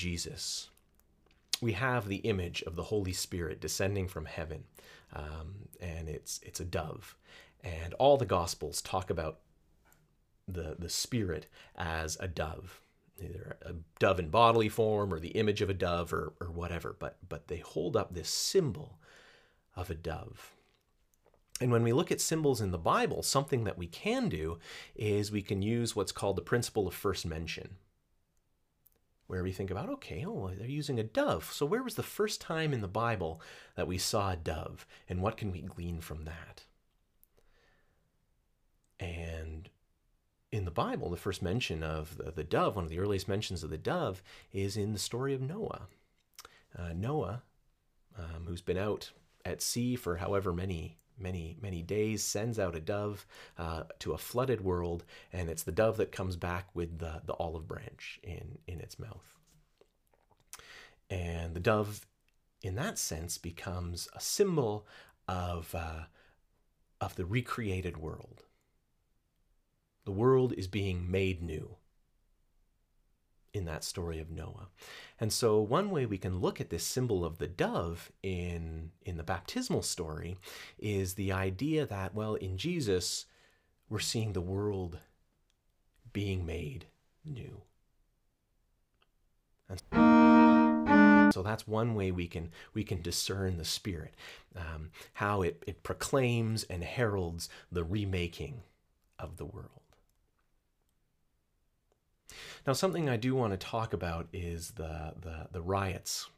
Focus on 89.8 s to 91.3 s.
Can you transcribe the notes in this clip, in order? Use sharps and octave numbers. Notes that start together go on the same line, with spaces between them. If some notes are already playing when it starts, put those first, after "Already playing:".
A#3 D#4
G#3 D4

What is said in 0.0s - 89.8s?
Jesus, we have the image of the Holy Spirit descending from heaven, um, and it's it's a dove, and all the Gospels talk about the the Spirit as a dove, either a dove in bodily form or the image of a dove or or whatever, but but they hold up this symbol of a dove. And when we look at symbols in the Bible, something that we can do is we can use what's called the principle of first mention where we think about, okay, oh, they're using a dove. So where was the first time in the Bible that we saw a dove? And what can we glean from that? And in the Bible, the first mention of the, the dove, one of the earliest mentions of the dove, is in the story of Noah. Uh, Noah, um, who's been out at sea for however many many, many days, sends out a dove uh, to a flooded world, and it's the dove that comes back with the, the olive branch in, in its mouth. And the dove, in that sense, becomes a symbol of, uh, of the recreated world. The world is being made new in that story of Noah. And so one way we can look at this symbol of the dove in in the baptismal story is the idea that well in Jesus we're seeing the world being made new. And